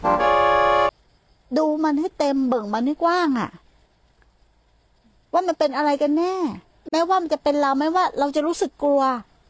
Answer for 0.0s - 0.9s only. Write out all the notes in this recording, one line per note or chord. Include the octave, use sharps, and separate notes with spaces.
F3 G3 A#3 D4
F4 G#4 C#5 D5